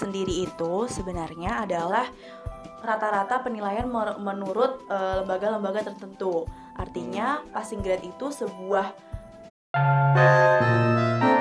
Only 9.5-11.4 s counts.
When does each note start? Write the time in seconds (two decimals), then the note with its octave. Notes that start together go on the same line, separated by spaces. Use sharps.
9.74 C#3 F5 A5
10.15 F#4 C5 D#5 A5 G#6
10.60 A#2 D#5 E6
10.96 E5 F5
11.21 A3 C4 D4 G5 A#5